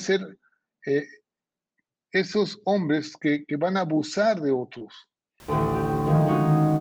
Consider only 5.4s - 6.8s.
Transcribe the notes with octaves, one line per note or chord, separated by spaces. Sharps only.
A1 D2
G4
D#3 F3 G#3
G#3 C#4 D#4 F#4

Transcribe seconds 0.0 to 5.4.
ser esos hombres que, que van a abusar de otros.